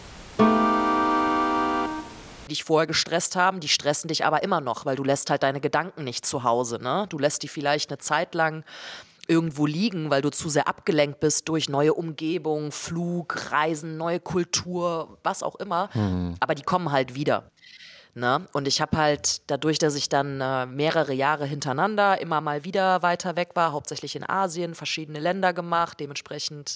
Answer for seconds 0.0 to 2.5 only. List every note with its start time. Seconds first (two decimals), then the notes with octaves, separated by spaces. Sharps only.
0.39 A3 B3 D#4 G4 F5 D6